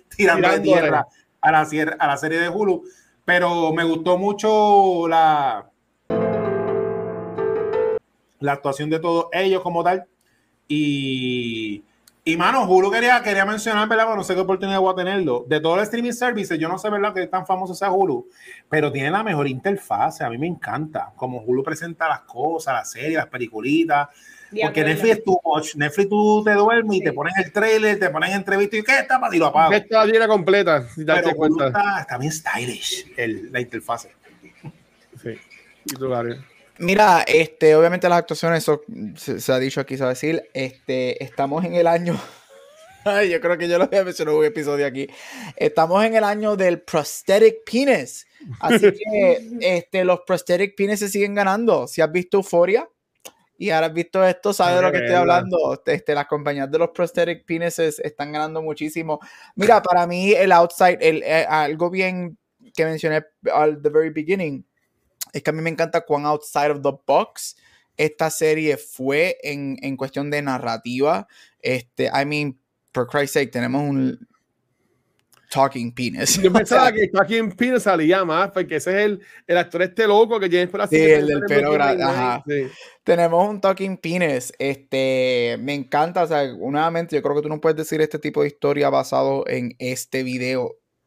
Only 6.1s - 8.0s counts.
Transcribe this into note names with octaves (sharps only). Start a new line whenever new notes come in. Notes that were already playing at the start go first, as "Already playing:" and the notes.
Already playing: A#1 A2 E3 A3 C4 A4 B4
A#4 C5
G#4
G4
G4 A4
G4 A4
G#4 A#4
A4 B4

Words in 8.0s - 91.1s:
la actuación de todos ellos como tal. Y, y mano, Hulu quería, quería mencionar, ¿verdad? no sé qué oportunidad voy a tenerlo. De todos los streaming services, yo no sé, ¿verdad? Que tan famoso sea Hulu, pero tiene la mejor interfaz. A mí me encanta como Hulu presenta las cosas, las series, las peliculitas. Porque Netflix es tu watch. Netflix tú te duermes y te pones el trailer, te pones entrevista y ¿qué está? Y lo apago. Está bien completa, si te pero cuenta. Está, está, bien stylish el, la interfaz. Sí. ¿Y tú, Gary? Mira, este, obviamente las actuaciones, eso se, ha dicho aquí, se va a decir, este, estamos en el año, ay, yo creo que yo lo había mencionado en un episodio aquí, estamos en el año del prosthetic penis, así que este, los prosthetic penis se siguen ganando, si has visto Euphoria y ahora has visto esto, sabes de lo que estoy hablando, este, las compañías de los prosthetic penises están ganando muchísimo. Mira, para mí el outside, el, eh, algo bien que mencioné al the very beginning, es que a mí me encanta cuán outside of the box esta serie fue en, en cuestión de narrativa. Este, I mean, for Christ's sake, tenemos un Talking Penis. Yo pensaba que Talking Penis salía más, porque ese es el, el actor este loco que tiene por así. Sí, el del pelo. Sí. Tenemos un Talking Penis. Este, me encanta, o sea, nuevamente, yo creo que tú no puedes decir este tipo de historia basado en este video